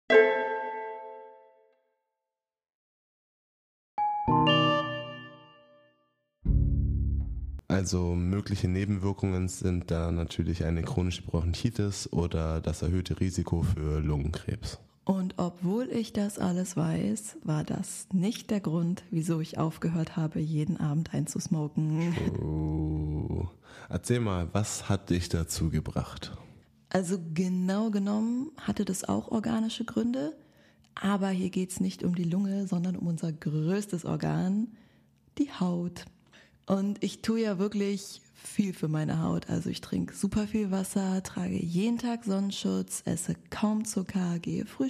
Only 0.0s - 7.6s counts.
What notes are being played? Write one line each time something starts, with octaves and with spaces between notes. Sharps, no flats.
A4 C5 E5
G#5
B2 D#3 A5 C6
D5 F7 G7
G#1 C#2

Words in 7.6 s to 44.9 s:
Also mögliche Nebenwirkungen sind da natürlich eine chronische Bronchitis oder das erhöhte Risiko für Lungenkrebs. Und obwohl ich das alles weiß, war das nicht der Grund, wieso ich aufgehört habe, jeden Abend einzusmoken. Oh. Erzähl mal, was hat dich dazu gebracht? Also genau genommen hatte das auch organische Gründe, aber hier geht's nicht um die Lunge, sondern um unser größtes Organ, die Haut. Und ich tue ja wirklich viel für meine Haut. Also ich trinke super viel Wasser, trage jeden Tag Sonnenschutz, esse kaum Zucker, gehe früh